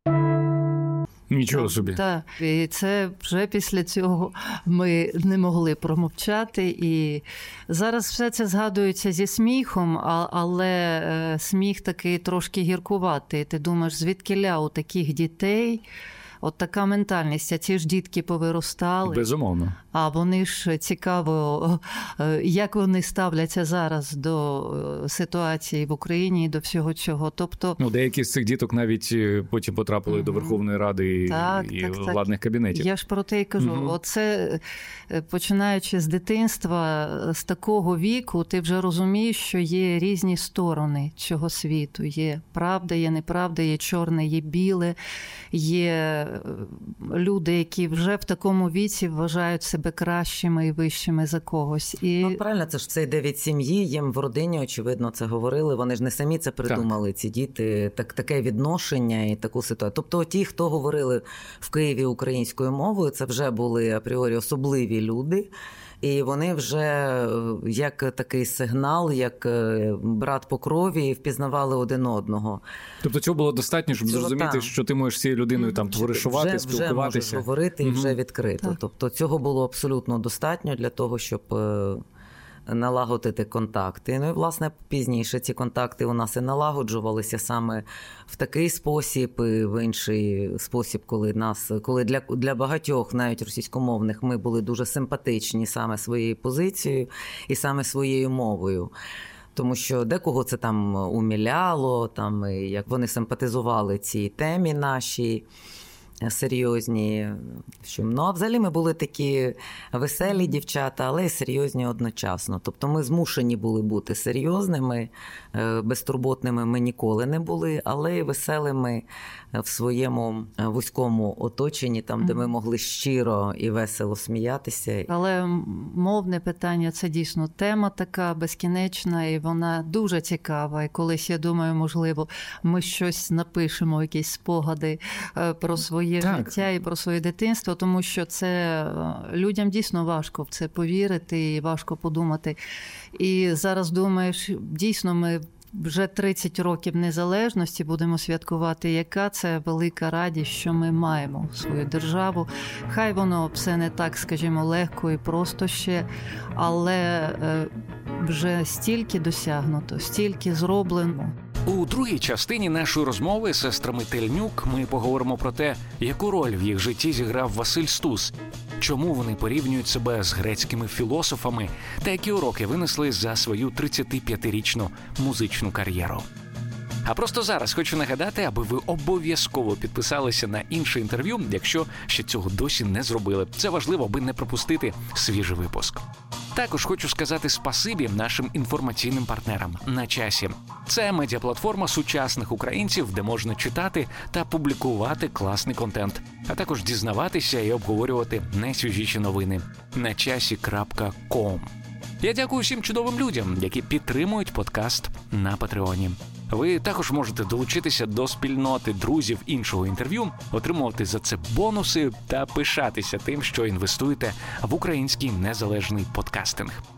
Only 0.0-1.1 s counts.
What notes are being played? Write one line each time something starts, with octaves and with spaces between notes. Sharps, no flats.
D3 E4 E5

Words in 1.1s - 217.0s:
Нічого собі. Так, і це вже після цього ми не могли промовчати. І зараз все це згадується зі сміхом, але сміх такий трошки гіркуватий. Ти думаєш, звідки ля у таких дітей? От така ментальність. А ці ж дітки повиростали. Безумовно. А вони ж цікаво, е, як вони ставляться зараз до е, ситуації в Україні і до всього цього. Тобто, ну деякі з цих діток навіть е, потім потрапили угу. до Верховної Ради так, і так, владних так. кабінетів. Я ж про те й кажу: угу. оце починаючи з дитинства, з такого віку, ти вже розумієш, що є різні сторони цього світу. Є правда, є неправда, є чорне, є біле, є люди, які вже в такому віці вважають себе кращими і вищими за когось. І ну, правильно, це ж все йде від сім'ї. Їм в родині, очевидно, це говорили. Вони ж не самі це придумали. Так. Ці діти, так таке відношення і таку ситуацію. Тобто, ті, хто говорили в Києві українською мовою, це вже були апріорі особливі люди. І вони вже е, як такий сигнал, як е, брат по крові, впізнавали один одного. Тобто цього було достатньо, щоб зрозуміти, що ти можеш з цією людиною там товаришувати, вже, спілкуватися. Вже можеш говорити і вже відкрито. Так. Тобто цього було абсолютно достатньо для того, щоб е, налагодити контакти. Ну і власне пізніше ці контакти у нас і налагоджувалися саме в такий спосіб, і в інший спосіб, коли нас, коли для для багатьох, навіть російськомовних, ми були дуже симпатичні саме своєю позицією і саме своєю мовою. Тому що декого це там уміляло, там як вони симпатизували цій темі нашій серйозні. Ну, а взагалі ми були такі веселі дівчата, але й серйозні одночасно. Тобто ми змушені були бути серйозними, е, безтурботними ми ніколи не були, але й веселими в своєму е, вузькому оточенні, там, де ми могли щиро і весело сміятися. Але мовне питання це дійсно тема така безкінечна, і вона дуже цікава. І колись я думаю, можливо, ми щось напишемо, якісь спогади е, про своє своє так. життя і про своє дитинство, тому що це е, людям дійсно важко в це повірити і важко подумати. І зараз думаєш, дійсно, ми. Вже 30 років незалежності будемо святкувати, яка це велика радість, що ми маємо свою державу. Хай воно все не так, скажімо, легко і просто ще, але е, вже стільки досягнуто, стільки зроблено. У другій частині нашої розмови з сестрами Тельнюк ми поговоримо про те, яку роль в їх житті зіграв Василь Стус, чому вони порівнюють себе з грецькими філософами та які уроки винесли за свою 35-річну музичну кар'єру. А просто зараз хочу нагадати, аби ви обов'язково підписалися на інше інтерв'ю, якщо ще цього досі не зробили. Це важливо, аби не пропустити свіжий випуск. Також хочу сказати спасибі нашим інформаційним партнерам на часі. Це медіаплатформа сучасних українців, де можна читати та публікувати класний контент, а також дізнаватися і обговорювати найсвіжіші новини на часі.ком. Я дякую всім чудовим людям, які підтримують подкаст на Патреоні. Ви також можете долучитися до спільноти друзів іншого інтерв'ю, отримувати за це бонуси та пишатися тим, що інвестуєте в український незалежний подкастинг.